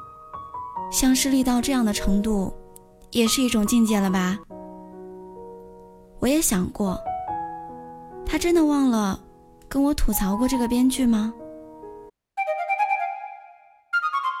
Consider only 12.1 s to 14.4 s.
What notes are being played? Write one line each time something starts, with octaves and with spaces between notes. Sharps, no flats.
G5
D#5
F5
G5
G#5
G5
F5
F6
D#6
C#6
C6